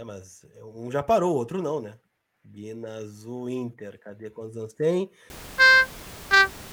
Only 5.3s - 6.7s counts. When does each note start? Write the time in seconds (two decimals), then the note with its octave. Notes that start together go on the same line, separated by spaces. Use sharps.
5.59 C5
6.31 G4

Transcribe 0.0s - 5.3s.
Mas um já parou, o outro não, né? Azul Inter, cadê quantos anos tem?